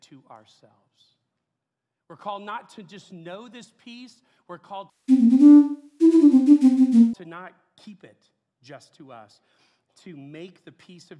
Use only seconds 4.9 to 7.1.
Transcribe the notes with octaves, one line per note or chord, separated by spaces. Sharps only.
C4
A#3
C4
D4
E4
E4
D4
C4
D4
C4
C4
A#3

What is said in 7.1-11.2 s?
to not keep it just to us, to make the peace of